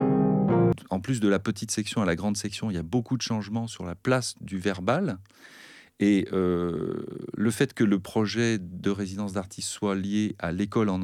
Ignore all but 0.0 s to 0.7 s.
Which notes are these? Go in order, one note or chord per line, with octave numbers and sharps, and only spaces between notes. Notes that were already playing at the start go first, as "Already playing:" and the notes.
Already playing: D2 C3 D#3 G3 C4 G#4
A#2 F3 A#3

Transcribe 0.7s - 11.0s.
en plus de la petite section à la grande section, il y a beaucoup de changements sur la place du verbal. Et euh, le fait que le projet de résidence d'artiste soit lié à l'école en